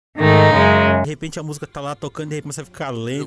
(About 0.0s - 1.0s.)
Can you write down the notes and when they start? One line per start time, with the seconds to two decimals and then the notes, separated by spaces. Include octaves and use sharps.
0.18 G#2 D#3 A3 D#4
0.53 F#2 C#3 G#3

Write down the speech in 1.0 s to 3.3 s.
repente a música tá lá tocando, de repente começa a ficar lenta.